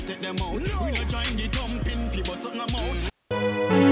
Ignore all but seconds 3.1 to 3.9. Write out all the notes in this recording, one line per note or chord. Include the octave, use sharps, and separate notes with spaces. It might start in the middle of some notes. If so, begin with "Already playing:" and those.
G#2 B4
F#3 C#4 A4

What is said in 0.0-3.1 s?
take them out. We not join the thumping, fi bust up them out.